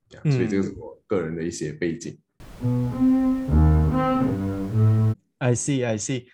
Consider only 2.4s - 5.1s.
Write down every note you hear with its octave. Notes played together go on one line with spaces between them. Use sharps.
B2
C4
D#2
C4
G2
A2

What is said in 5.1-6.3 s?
I see, I see。